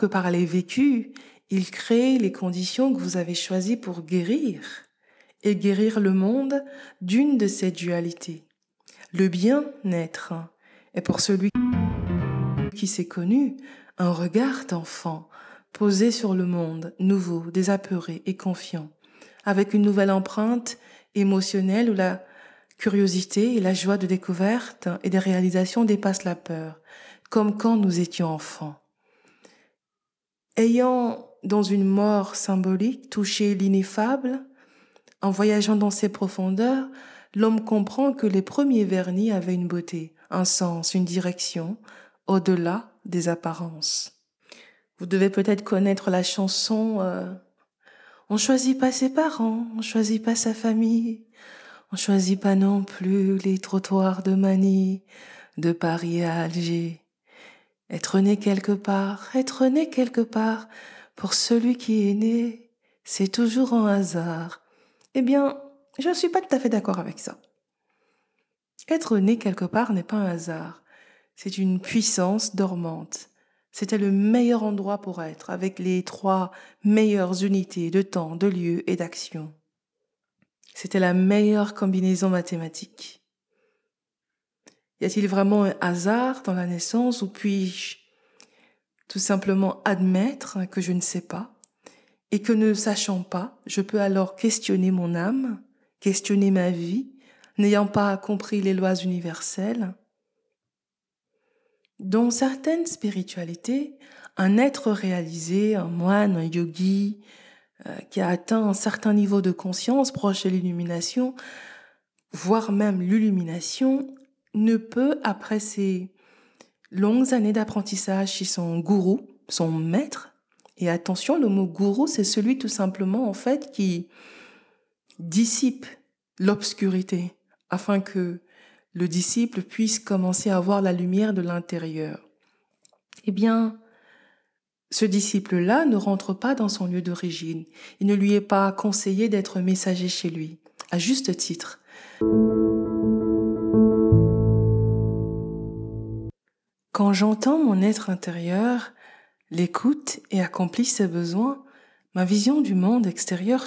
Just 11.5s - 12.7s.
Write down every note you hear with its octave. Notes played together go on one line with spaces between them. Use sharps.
B3
F#2 F3 A3
A#1 E2
F2 F3
C3 D#3 G3
E2 C#3 G#3